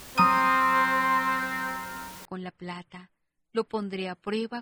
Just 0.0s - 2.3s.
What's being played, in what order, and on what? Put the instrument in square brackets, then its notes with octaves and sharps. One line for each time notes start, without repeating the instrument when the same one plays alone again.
[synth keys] F#3 A#5 F6 [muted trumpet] C4 [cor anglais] C5 [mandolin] D#6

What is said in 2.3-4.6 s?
con la plata, lo pondré a prueba